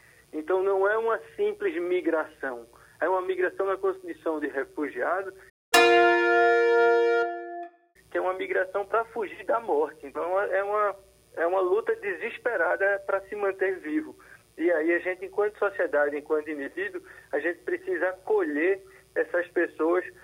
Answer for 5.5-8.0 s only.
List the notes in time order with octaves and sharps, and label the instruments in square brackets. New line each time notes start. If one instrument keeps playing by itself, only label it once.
[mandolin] F4 [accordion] A#4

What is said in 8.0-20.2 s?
que é uma migração para fugir da morte. Então é uma, é uma luta desesperada para se manter vivo. E aí a gente, enquanto sociedade, enquanto indivíduo, a gente precisa acolher essas pessoas